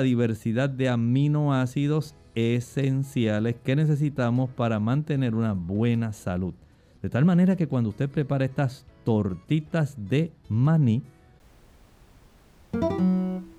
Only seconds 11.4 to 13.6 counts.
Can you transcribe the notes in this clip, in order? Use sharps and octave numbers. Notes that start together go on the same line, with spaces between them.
A#3
E4
G4
F#3